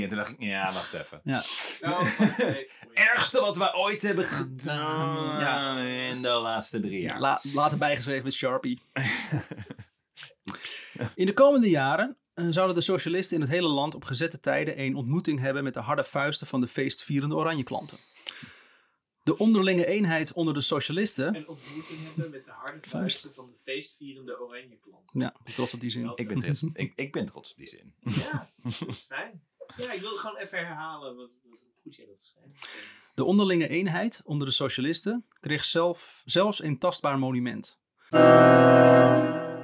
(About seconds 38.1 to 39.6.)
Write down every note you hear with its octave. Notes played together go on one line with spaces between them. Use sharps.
B2 E3 C4 D#4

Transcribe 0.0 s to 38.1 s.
En toen dacht ik, ja, wacht even. Ja. Oh, nee. Ergste wat we ooit hebben gedaan Ja. in de laatste drie jaar. La, later bijgeschreven met Sharpie. In de komende jaren zouden de socialisten in het hele land op gezette tijden een ontmoeting hebben met de harde vuisten van de feestvierende oranje klanten. De onderlinge eenheid onder de socialisten. Een ontmoeting hebben met de harde vuisten van de feestvierende oranje klant. Ja, trots op die zin. Ik ben, trots, ik, ik ben trots op die zin. Ja, dat is fijn. Ja, ik wil gewoon even herhalen wat, goed jij dat. De onderlinge eenheid onder de socialisten kreeg zelf, zelfs een tastbaar monument.